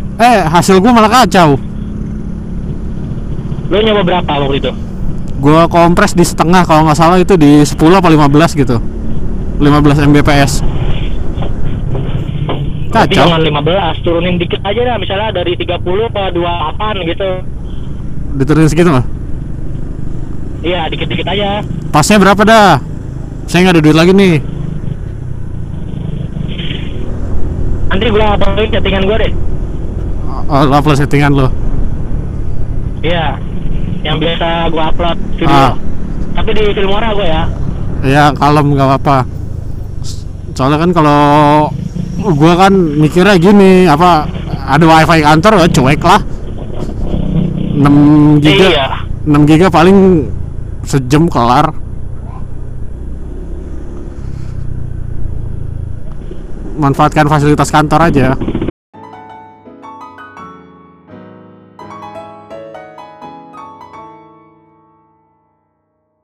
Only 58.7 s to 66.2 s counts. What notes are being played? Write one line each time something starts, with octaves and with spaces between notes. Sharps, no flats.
G#2 E3 A3 C#4 A5
B5
F#5 A5
F#5 A5
C#3 G#3 B3 E4
A5 C#6
B5 D#6
D#6 F#6
E2 C#3 F#3 A3 C#6 E6
G#2 D#3 F#3 B3
G#2 E3 G#3 D#4 B5
C#6
G#5 B5
E5 G#5
D#3 A3 E4 C#5 E5
D#5 F#5
G#5 B5
C#3 E3 G#3 B3 G#5 B5
D#6
A5 C#6
B5
D#3 A3 E4 A5 C#6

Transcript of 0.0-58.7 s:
Eh hasil gue malah kacau. Lu nyoba berapa waktu itu? Gue kompres di setengah kalau nggak salah itu di 10 apa 15 gitu. 15 mbps. Kacau. jangan 15, turunin dikit aja dah. Misalnya dari 30 ke 28 gitu. diturunin segitu mah Iya, dikit-dikit aja. pasnya berapa dah? Saya nggak ada duit lagi nih Nanti gua uploadin settingan gua deh. oh, lo upload settingan lo Iya. Yang biasa gua upload video. Ah. Tapi di Filmora gua ya. ya kalem nggak apa-apa soalnya kan kalau gua kan mikirnya gini apa ada wifi kantor ya cuek lah 6 giga Iya. 6 giga paling sejam kelar manfaatkan fasilitas kantor aja.